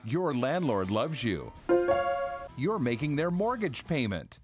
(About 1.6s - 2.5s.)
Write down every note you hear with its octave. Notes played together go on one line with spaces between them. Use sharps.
F4 C5
C#5 F5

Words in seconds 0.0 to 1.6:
Your landlord loves you.